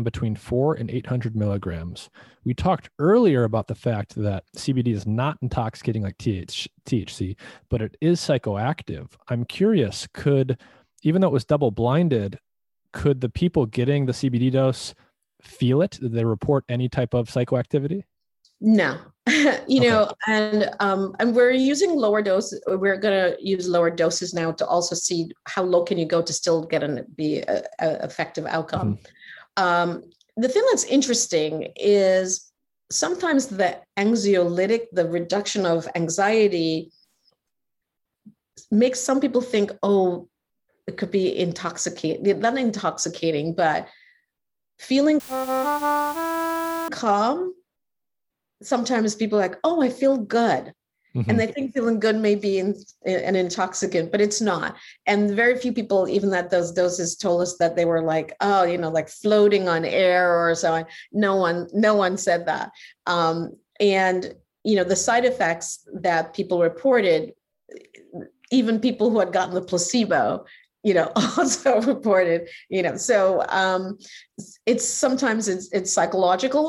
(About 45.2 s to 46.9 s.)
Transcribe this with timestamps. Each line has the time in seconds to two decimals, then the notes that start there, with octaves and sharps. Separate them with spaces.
45.30 C4
45.47 C4
45.63 D4
45.80 D4
46.15 E4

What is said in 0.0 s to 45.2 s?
between four and 800 milligrams. We talked earlier about the fact that CBD is not intoxicating like THC, but it is psychoactive. I'm curious, could, even though it was double blinded, could the people getting the CBD dose feel it? Did they report any type of psychoactivity? No, you okay. know, and um, and we're using lower doses. We're going to use lower doses now to also see how low can you go to still get an be a, a effective outcome. Mm-hmm. Um, the thing that's interesting is sometimes the anxiolytic, the reduction of anxiety, makes some people think, oh, it could be intoxicating, not intoxicating, but feeling